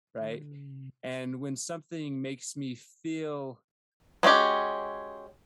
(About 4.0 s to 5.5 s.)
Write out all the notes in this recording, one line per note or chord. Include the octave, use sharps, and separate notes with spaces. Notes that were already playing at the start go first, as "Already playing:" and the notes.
G#3 C#4 F#4 G4